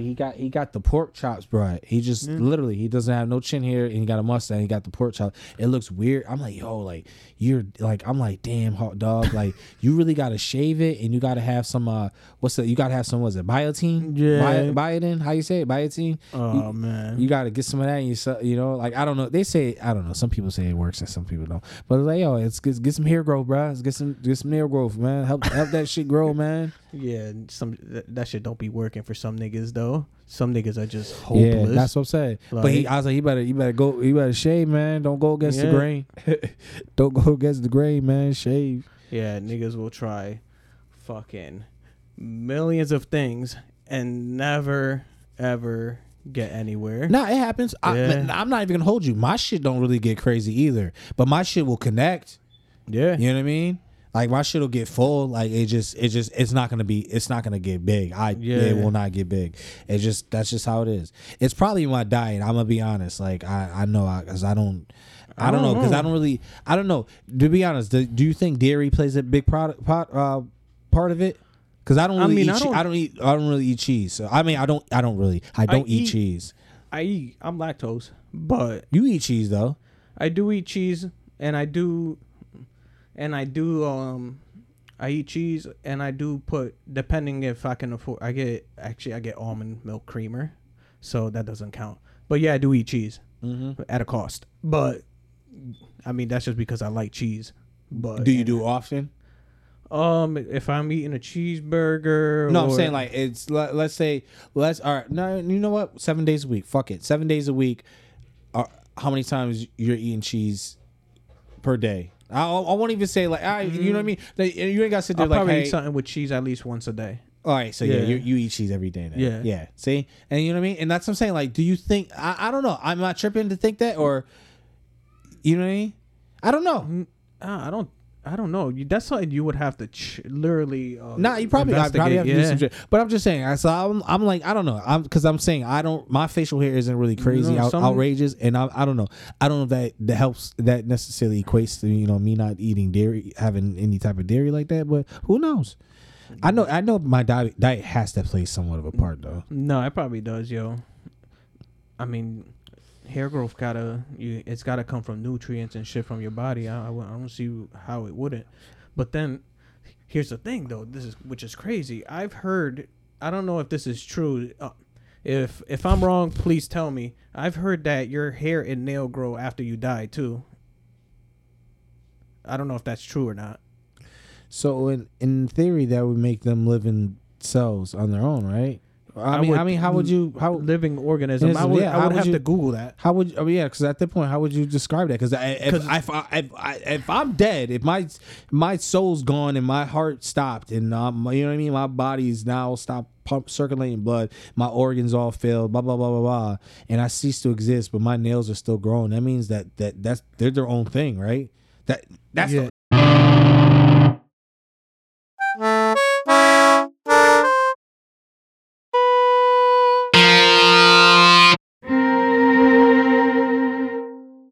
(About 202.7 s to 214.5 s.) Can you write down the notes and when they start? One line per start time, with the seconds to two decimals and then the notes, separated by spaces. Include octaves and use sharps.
202.92 B2 D3
205.41 G5
205.58 A3
205.96 C#5
206.28 C#4 E4
207.08 D4 A4 A#4
207.44 C5
208.94 B4
210.14 F3 A#4
211.88 C4 A#4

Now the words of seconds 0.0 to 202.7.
He got he got the pork chops, bro. He just literally he doesn't have no chin here, and he got a mustache. He got the pork chop. It looks weird. I'm like, yo, like you're like I'm like, damn, hot dog. like you really got to shave it, and you got to have some uh, what's the you got to have some was it biotin? Yeah. Bi- biotin. How you say it? Biotin. Oh You- man, You got to get some of that. And you you know, like I don't know. They say I don't know. Some people say it works, and some people don't. But it's like, yo, it's get, get some hair growth, bro. Let's get some get some hair growth, man. Help help that shit grow, man. yeah, some that, that shit don't be working for some niggas though. Some niggas are just hopeless. Yeah, that's what I'm saying. but he, I was like, you better, you better go, you better shave, man. Don't go against the grain. Don't go against the grain, man. Shave. Yeah, niggas will try fucking millions of things and never ever get anywhere. Nah, it happens. I, Yeah. I'm not even gonna hold you. My shit don't really get crazy either, but my shit will connect. Yeah. You know what I mean? Like my shit will get full. Like it just, it just, it's not gonna be, it's not gonna get big. I, Yeah. it will not get big. It's just, that's just how it is. It's probably my diet. I'm gonna be honest. Like I, I know, because I, don't. I don't know because I don't really. I don't know. To be honest, do, do you think dairy plays a big product part uh, part of it? Because I don't I mean, eat. I don't- I don't eat. I don't really eat cheese. So I mean, I don't. I don't really. I don't eat, eat- cheese. I eat I'm lactose, but You eat cheese though. I do eat cheese and I do and I do um I eat cheese and I do put depending if I can afford I get actually I get almond milk creamer. So that doesn't count. But yeah, I do eat cheese Mm-hmm. at a cost. But I mean that's just because I like cheese. But Do you do often? Um, if I'm eating a cheeseburger, No, I'm saying like it's let, let's say let's all right. No, you know what? Seven days a week. Fuck it. Seven days a week. Uh, how many times you're eating cheese per day? I, I won't even say like I. You know what I mean? Like, you ain't got to sit there I'll like probably hey. eat something with cheese at least once a day. All right, so yeah, Yeah. you, you eat cheese every day. Then. Yeah. yeah. See, and you know what I mean? And that's what I'm saying. Like, do you think? I, I don't know. I'm not tripping to think that, or you know what I mean? I don't know. Ah, I don't. I don't know. You, that's something you would have to ch- literally. Uh, Nah, you probably, probably have to do yeah. some shit. But I'm just saying. I so I'm, I'm like I don't know. I'm because I'm saying I don't. My facial hair isn't really crazy, No, out, some- outrageous, and I, I don't know. I don't know if that that helps. That necessarily equates to you know me not eating dairy, having any type of dairy like that. But who knows? I know. I know my diet diet has to play somewhat of a part though. No, it probably does, yo. I mean, hair growth gotta you. It's gotta come from nutrients and shit from your body. I, I, I don't see how it wouldn't. But then, here's the thing, though. This is which is crazy. I've heard. I don't know if this is true. Uh, if if I'm wrong, please tell me. I've heard that your hair and nail grow after you die too. I don't know if that's true or not. So in in theory, that would make them living cells on their own, right? I, I mean, would- I mean, how would you how living organism. I would, yeah, I how would would have you- to Google that. How would oh yeah? Because at that point, how would you describe that? Because if, if, I, if, I, if I'm dead, if my my soul's gone and my heart stopped, and um, you know what I mean, my body's now stopped pump circulating blood, my organs all failed, blah blah blah blah blah, and I cease to exist, but my nails are still growing. That means that that that's they're their own thing, right? That that's Yeah.